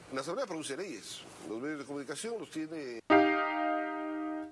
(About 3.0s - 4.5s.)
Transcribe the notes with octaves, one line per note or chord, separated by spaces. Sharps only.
D#4 G4 F5